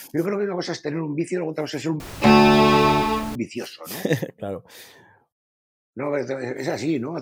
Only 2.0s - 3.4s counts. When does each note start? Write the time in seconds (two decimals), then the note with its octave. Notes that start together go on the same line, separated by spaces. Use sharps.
2.24 D2 A3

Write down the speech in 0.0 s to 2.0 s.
Yo creo que una cosa es tener un vicio y otra cosa es ser un